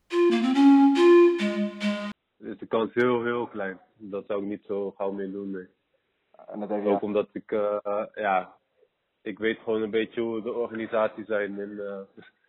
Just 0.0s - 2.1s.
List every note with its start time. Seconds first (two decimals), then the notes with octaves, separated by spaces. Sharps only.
0.11 F4
0.31 A#3
0.43 C4
0.55 C#4
0.96 F4
1.39 G#3
1.82 G#3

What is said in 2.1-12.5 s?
is de kans heel, heel klein. Dat zou ik niet zo gauw mee doen, nee. En dat Ook omdat ik, eh, eh, ja, ik weet gewoon een beetje hoe de organisaties zijn in, eh,